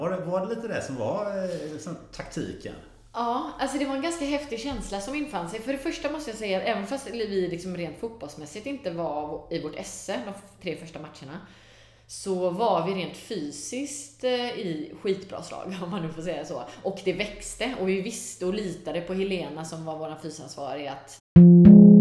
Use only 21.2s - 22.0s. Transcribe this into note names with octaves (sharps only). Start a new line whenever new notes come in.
F3
G#3